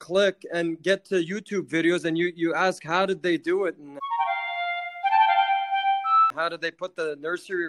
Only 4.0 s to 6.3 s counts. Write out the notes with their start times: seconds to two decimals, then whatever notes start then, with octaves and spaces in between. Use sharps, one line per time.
4.01 C#6
4.10 A#5
4.19 G5
4.26 F5
5.03 G5
5.11 A5
5.20 G5
5.28 F5
5.36 G5
5.71 G5
6.04 E6